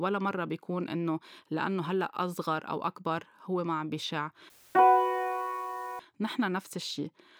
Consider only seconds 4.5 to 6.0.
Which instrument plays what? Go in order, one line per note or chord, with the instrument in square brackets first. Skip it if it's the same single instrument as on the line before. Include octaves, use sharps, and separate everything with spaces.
[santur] F#4 B4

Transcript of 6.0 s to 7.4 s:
نحن نفس الشيء